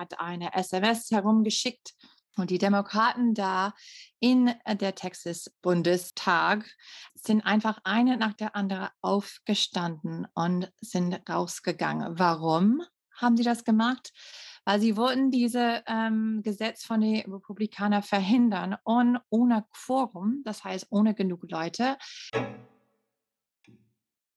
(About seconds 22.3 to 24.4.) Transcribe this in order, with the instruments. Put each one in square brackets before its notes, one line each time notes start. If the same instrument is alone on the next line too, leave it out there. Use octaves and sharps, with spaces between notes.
[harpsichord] G#3 B3 D4 A4 C#5 E5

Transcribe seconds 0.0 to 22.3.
hat eine SMS herumgeschickt und die Demokraten da in der Texas Bundestag sind einfach eine nach der anderen aufgestanden und sind rausgegangen. Warum haben sie das gemacht? Weil sie wollten diese ähm, Gesetz von den Republikanern verhindern und ohne Quorum, das heißt ohne genug Leute,